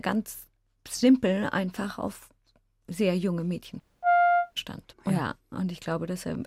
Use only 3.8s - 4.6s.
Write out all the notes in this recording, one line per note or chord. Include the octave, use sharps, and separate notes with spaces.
F5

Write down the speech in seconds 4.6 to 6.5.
stand. Ja. Ja. und ich glaube, dass er